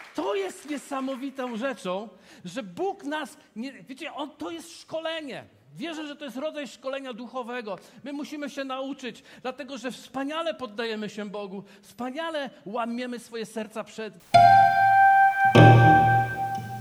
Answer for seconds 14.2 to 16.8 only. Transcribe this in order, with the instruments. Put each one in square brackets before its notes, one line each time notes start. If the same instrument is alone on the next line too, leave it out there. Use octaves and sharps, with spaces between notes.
[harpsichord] F5 [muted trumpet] G5
[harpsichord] D#2 A#2